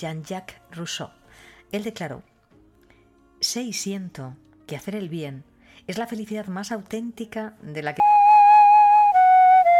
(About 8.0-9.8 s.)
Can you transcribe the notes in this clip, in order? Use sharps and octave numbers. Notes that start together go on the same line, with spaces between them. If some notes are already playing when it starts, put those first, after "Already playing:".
Already playing: G#5
F#5
F5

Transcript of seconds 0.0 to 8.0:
Jean-Jacques Rousseau. Él declaró, sé y siento que hacer el bien es la felicidad más auténtica de la que